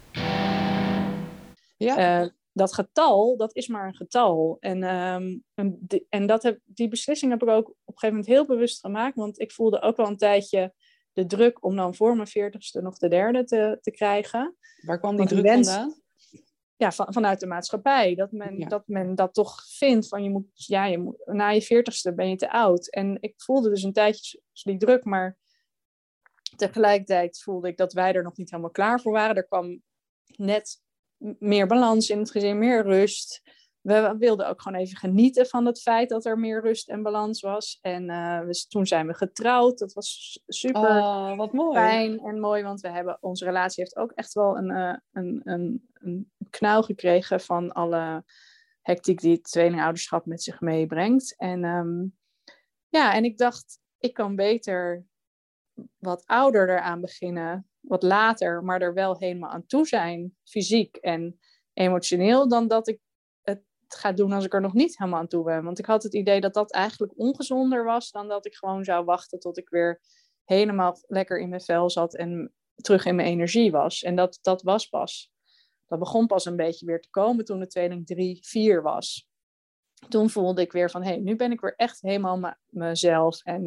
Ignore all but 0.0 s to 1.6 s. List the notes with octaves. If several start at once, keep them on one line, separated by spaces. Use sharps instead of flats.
E3 G3 B3 E4 G4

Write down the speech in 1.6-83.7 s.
Ja, dat getal, dat is maar een getal. En, ehm, en, dat heb, die beslissing heb ik ook op een gegeven moment heel bewust gemaakt. Want ik voelde ook wel een tijdje de druk om dan voor mijn veertigste nog de derde te, te krijgen. Waar kwam die druk vandaan? Ja, van, vanuit de maatschappij. Dat men, dat men dat toch vindt van je moet, ja, je moet, na je veertigste ben je te oud. En ik voelde dus een tijdje die druk, maar tegelijkertijd voelde ik dat wij er nog niet helemaal klaar voor waren. Er kwam net meer balans in het gezin, meer rust. We wilden ook gewoon even genieten van het feit dat er meer rust en balans was. En uh, we, toen zijn we getrouwd. Dat was super oh, wat mooi. fijn en mooi, want we hebben, onze relatie heeft ook echt wel een, uh, een, een, een knauw gekregen van alle hectiek die het tweelingouderschap met zich meebrengt. En um, ja, en ik dacht, ik kan beter wat ouder eraan beginnen wat later, maar er wel helemaal aan toe zijn, fysiek en emotioneel, dan dat ik het ga doen als ik er nog niet helemaal aan toe ben. Want ik had het idee dat dat eigenlijk ongezonder was dan dat ik gewoon zou wachten tot ik weer helemaal lekker in mijn vel zat en terug in mijn energie was. En dat, dat was pas. Dat begon pas een beetje weer te komen toen de tweeling 3, 4 was. Toen voelde ik weer van, hé, hey, nu ben ik weer echt helemaal mezelf en